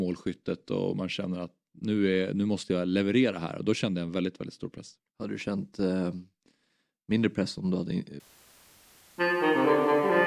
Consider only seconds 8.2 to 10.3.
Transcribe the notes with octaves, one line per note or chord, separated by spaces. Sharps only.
F3
D#3
C3
D3
D3
G3
F3